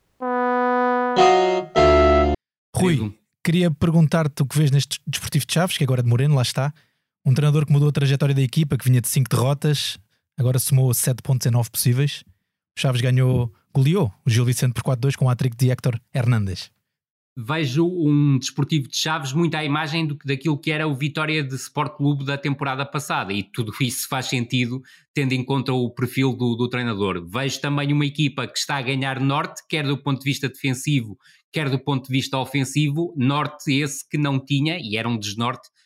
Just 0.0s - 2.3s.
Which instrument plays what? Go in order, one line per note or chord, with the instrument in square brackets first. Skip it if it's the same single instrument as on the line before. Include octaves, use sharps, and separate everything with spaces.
[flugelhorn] B3
[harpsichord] F#3 F4 D#5
[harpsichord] D2 F4 [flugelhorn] E5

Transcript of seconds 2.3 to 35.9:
Rui, Queria perguntar-te o que vês neste Desportivo de Chaves, que agora é de Moreno, lá está. Um treinador que mudou a trajetória da equipa, que vinha de 5 derrotas, agora somou 7 pontos em 9 possíveis. O Chaves ganhou, goleou o Gil Vicente por 4-2 com o hat de Héctor Hernández. Vejo um desportivo de Chaves muito à imagem do, daquilo que era o Vitória de Sport Clube da temporada passada e tudo isso faz sentido tendo em conta o perfil do, do treinador. Vejo também uma equipa que está a ganhar norte, quer do ponto de vista defensivo, quer do ponto de vista ofensivo, norte esse que não tinha, e era um desnorte,